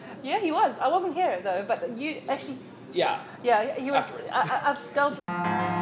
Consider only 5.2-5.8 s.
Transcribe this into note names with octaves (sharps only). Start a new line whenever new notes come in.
F3
G#2
F3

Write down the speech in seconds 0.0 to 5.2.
Yeah, he was. I wasn't here though, but you actually Yeah. Yeah, he was. Afterwards. I, I've dealt.